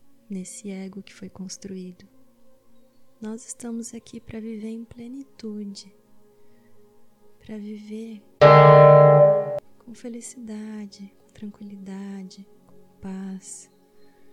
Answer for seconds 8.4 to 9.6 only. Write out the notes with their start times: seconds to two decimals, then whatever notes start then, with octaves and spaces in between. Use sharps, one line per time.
8.42 D3 D#3 G#3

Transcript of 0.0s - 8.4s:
nesse ego que foi construído. Nós estamos aqui para viver em plenitude para viver